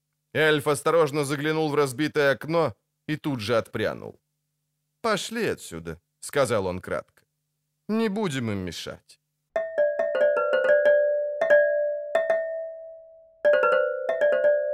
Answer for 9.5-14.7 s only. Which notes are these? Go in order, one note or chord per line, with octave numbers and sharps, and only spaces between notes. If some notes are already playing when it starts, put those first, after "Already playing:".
E5
D5
E5
C5
D5
B4
C5
C5
D5
D5
E5
D5
E5
E5
D5
C5
B4
C5
E5
D5
C5
D5